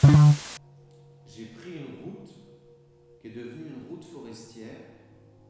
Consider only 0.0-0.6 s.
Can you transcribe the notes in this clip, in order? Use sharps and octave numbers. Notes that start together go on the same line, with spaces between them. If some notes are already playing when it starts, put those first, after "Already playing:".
C#3
D4
D3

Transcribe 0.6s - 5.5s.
j'ai pris une route qui est devenue une route forestière,